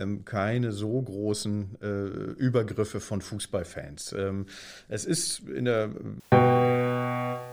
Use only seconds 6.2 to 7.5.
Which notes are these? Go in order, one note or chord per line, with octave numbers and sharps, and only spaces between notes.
B2 G5